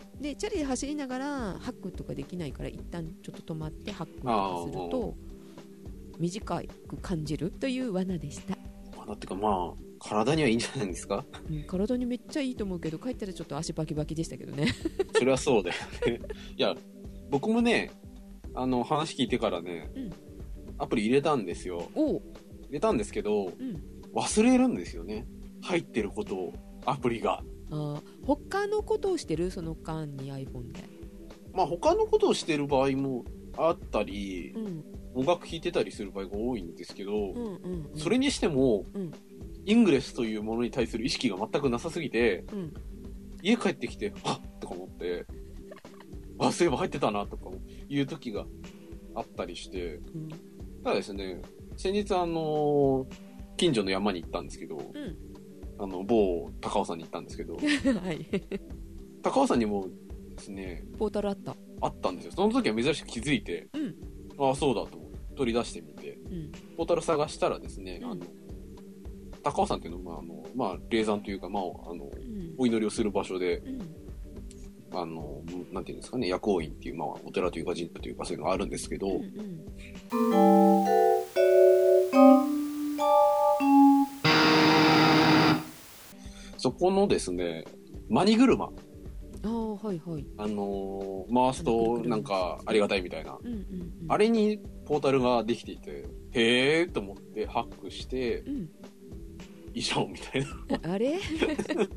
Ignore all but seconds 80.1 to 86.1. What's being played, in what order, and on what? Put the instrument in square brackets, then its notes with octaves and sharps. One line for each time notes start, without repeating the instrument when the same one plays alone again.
[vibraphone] A#3 B3 A4 B4 C6 D6
G3 E4 A4 D5 G5 G#5
G5
F#4 A4 B4 F5 G5
F#4 C#5 D5 E5
C4 C#5 D5 G5 C6 D#6
D4
D5 G#5 A5 D6
C#4 G#5
[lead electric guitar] E2 D#3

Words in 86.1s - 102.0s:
そこのですね、マニ車、ああはいはい。あのー回すとなんかありがたいみたいな、うんうんうん。あれにポータルができていて、へーと思ってハックして、うん。以上みたいな。あれ？